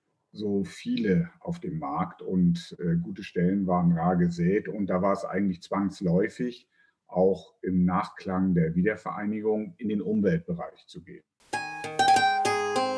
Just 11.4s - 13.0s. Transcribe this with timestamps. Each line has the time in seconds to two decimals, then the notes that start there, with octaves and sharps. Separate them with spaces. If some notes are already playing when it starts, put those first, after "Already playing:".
11.53 D#3 G#5
11.84 D#3
11.99 G5
12.08 G#5
12.14 G#3 G5
12.45 G#2 G#4
12.76 C4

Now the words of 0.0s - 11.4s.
so viele auf dem Markt und äh, gute Stellen waren rar gesät. Und da war es eigentlich zwangsläufig, auch im Nachklang der Wiedervereinigung in den Umweltbereich zu gehen.